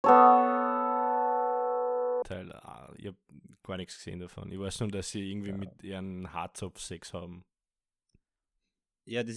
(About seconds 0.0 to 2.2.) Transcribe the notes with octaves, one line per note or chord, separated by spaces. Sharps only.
B3 A4 C#5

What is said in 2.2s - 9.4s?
Teil, ah, ich habe gar nichts gesehen davon. Ich weiß nur, dass sie irgendwie Ja. mit ihren Harzopf Sex haben. Ja, das